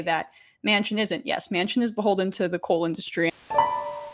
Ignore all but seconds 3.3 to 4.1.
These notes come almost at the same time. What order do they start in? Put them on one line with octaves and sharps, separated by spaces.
A5 D5 B5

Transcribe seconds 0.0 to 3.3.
that Manchin isn't. Yes, Manchin is beholden to the coal industry